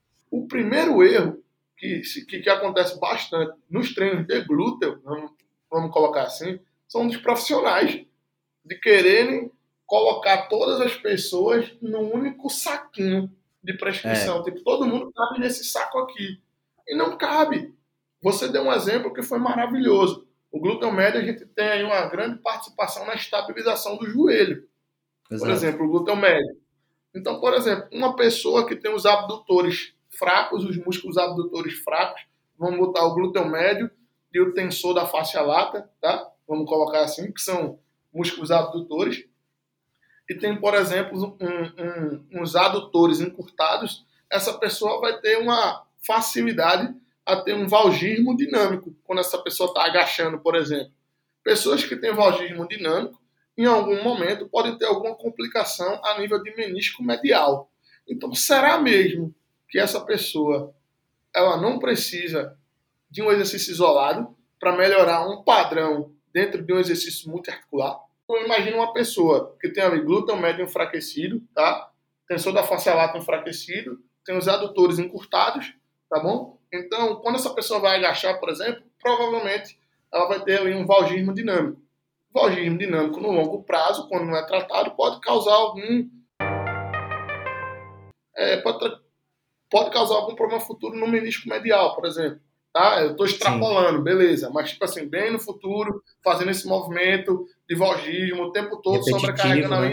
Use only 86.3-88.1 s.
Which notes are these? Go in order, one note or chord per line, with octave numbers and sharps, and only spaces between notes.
G2 D#3 D5
F5
D#5
D#5
D5
C5